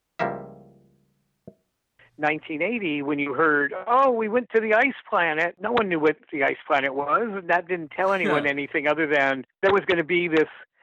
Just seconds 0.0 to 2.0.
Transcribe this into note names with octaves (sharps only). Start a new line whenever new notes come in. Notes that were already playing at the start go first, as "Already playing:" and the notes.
C#2 F3 G3 A#3 E4 E5